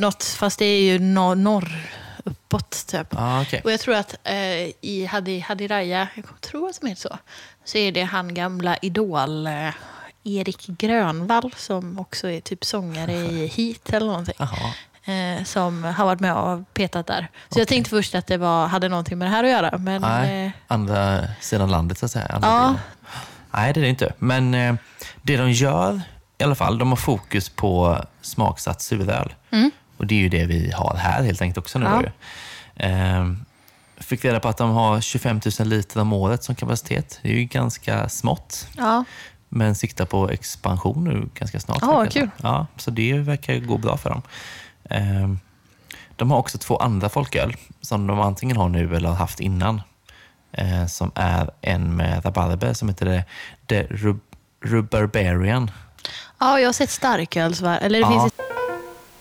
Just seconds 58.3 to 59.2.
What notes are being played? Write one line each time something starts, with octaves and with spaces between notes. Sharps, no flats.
C5
A#4
B4
F4